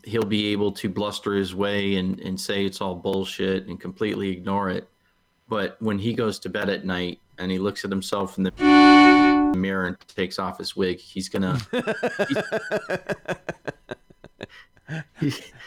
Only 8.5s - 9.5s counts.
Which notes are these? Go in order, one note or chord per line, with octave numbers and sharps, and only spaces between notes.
D4 F#4